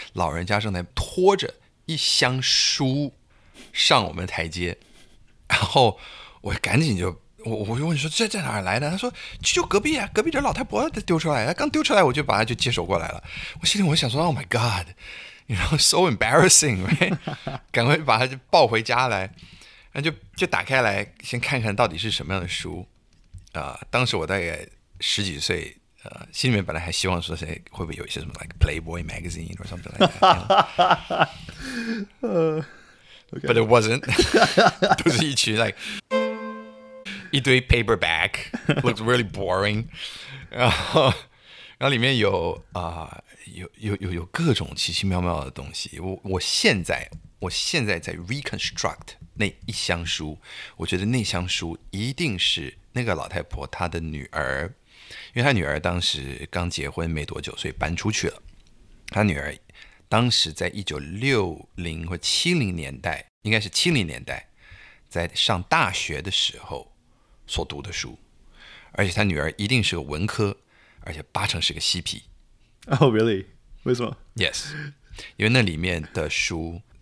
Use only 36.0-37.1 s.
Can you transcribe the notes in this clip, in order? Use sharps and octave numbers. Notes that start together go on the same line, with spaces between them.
A3 C5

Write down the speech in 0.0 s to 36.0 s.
老人家正在拖着一箱书上我们的台阶，然后我赶紧就我我就问说，这在哪来的？他说就隔壁啊，隔壁这老太婆丢出来的，刚丢出来我就把他就接手过来了。我心里我想说，Oh my God，然后 so embarrassing，赶快把他就抱回家来，然后就就打开来先看看到底是什么样的书啊、当时我大概十几岁。呃，心里面本来还希望说，谁会不会有一些什么，like Playboy magazine or something like that。呃，But it wasn't。都是一群 like